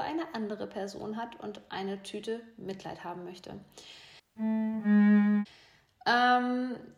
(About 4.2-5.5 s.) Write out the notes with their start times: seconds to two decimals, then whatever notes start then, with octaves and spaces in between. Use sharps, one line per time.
4.38 A3
4.81 G#3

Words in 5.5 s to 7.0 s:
Ähm,